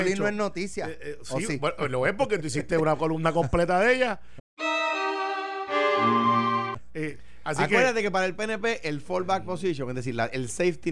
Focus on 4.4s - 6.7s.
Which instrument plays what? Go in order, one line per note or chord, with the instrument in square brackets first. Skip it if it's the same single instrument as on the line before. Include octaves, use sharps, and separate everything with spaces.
[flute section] D#4 [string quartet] E5 D#6
[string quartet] G4
[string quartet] D4 G4 G#4 [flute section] C6 D6
[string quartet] A#2
G4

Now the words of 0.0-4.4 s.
hecho. no es noticia. Eh, eh, ¿O sí, sí? bueno, lo es porque tú hiciste una columna completa de ella.